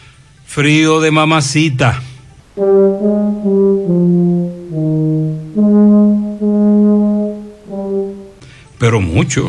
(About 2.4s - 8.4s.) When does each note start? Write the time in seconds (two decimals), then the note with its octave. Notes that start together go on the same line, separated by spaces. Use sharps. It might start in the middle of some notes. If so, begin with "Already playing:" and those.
2.58 G3
3.01 G#3
3.43 G3
3.86 F3
4.70 D#3
5.56 G#3
6.41 G#3
7.68 G3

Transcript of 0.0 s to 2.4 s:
frío de mamacita,